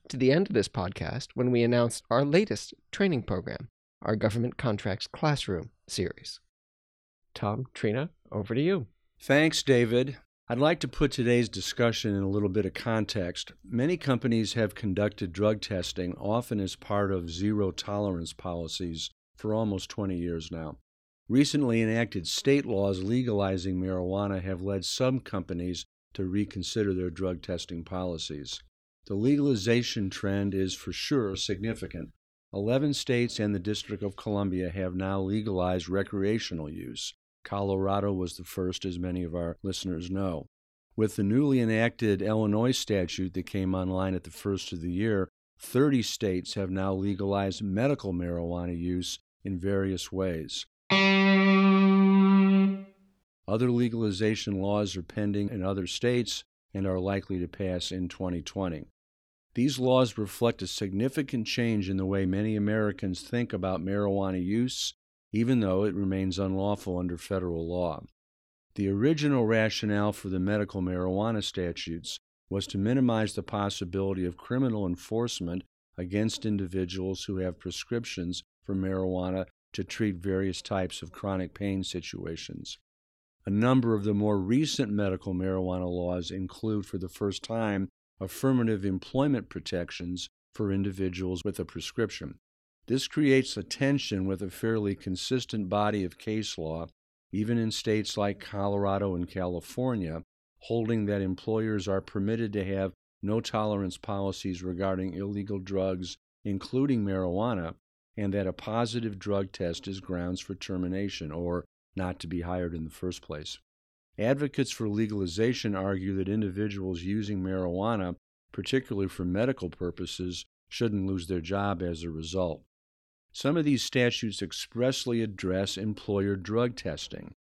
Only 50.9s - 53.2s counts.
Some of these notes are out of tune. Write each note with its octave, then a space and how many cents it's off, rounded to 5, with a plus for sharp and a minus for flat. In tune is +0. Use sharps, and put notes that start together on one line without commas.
G3 -20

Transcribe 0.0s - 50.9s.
to the end of this podcast when we announce our latest training program, our Government Contracts Classroom series. Tom, Trina, over to you. Thanks, David. I'd like to put today's discussion in a little bit of context. Many companies have conducted drug testing, often as part of zero tolerance policies, for almost 20 years now. Recently enacted state laws legalizing marijuana have led some companies to reconsider their drug testing policies. The legalization trend is for sure significant. 11 states and the District of Columbia have now legalized recreational use. Colorado was the first, as many of our listeners know. With the newly enacted Illinois statute that came online at the first of the year, 30 states have now legalized medical marijuana use in various ways.